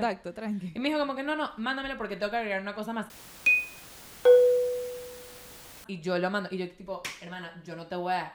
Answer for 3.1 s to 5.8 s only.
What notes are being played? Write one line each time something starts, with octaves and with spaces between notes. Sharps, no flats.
D#7
B4